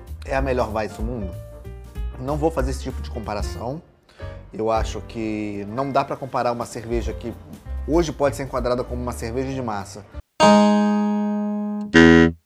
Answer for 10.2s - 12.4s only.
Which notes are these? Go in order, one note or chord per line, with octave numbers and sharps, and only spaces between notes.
G#3 D#4
E2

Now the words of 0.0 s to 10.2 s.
É a melhor Weiss do mundo? Não vou fazer esse tipo de comparação. Eu acho que não dá para comparar uma cerveja que hoje pode ser enquadrada como uma cerveja de massa,